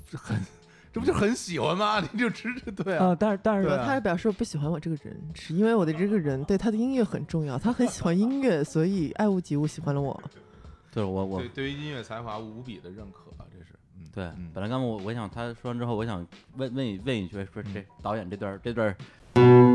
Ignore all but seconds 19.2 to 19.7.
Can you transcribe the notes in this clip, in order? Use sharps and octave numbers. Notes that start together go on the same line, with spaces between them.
B2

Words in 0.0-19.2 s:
很这不就很喜欢吗？你就吃这对啊，啊、但是但是对啊他还表示不喜欢我这个人，是因为我的这个人对他的音乐很重要，他很喜欢音乐，所以爱屋及乌喜欢了我。对我我对对于音乐才华无比的认可，这是嗯对嗯，本来刚刚我我想他说完之后，我想问问一问一句，说这导演这段这段